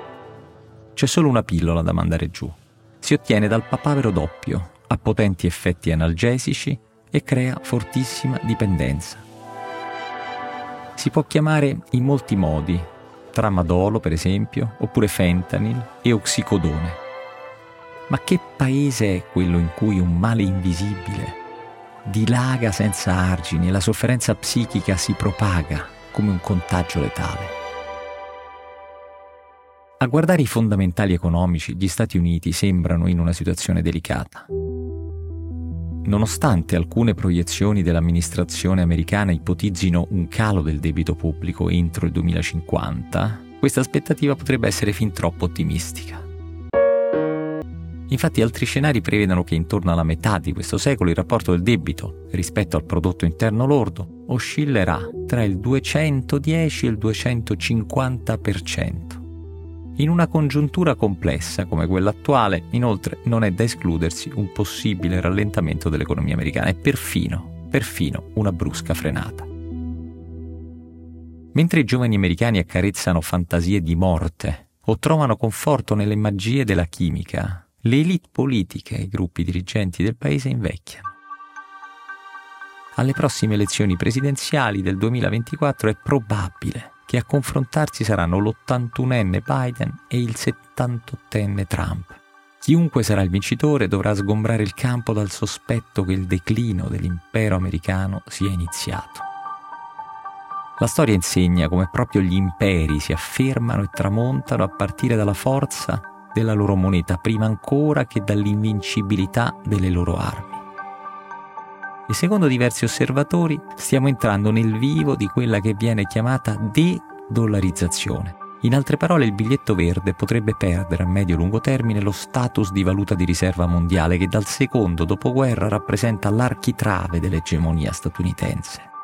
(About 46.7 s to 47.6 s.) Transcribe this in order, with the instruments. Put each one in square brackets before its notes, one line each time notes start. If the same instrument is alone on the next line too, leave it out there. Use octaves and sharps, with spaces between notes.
[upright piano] A#3 [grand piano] C#5
[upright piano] D#3